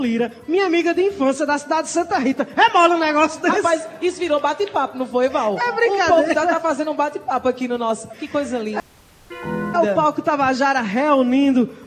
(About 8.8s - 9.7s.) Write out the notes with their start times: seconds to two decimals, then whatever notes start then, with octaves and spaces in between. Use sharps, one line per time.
9.30 F4 B4
9.43 E2 G#3 A#5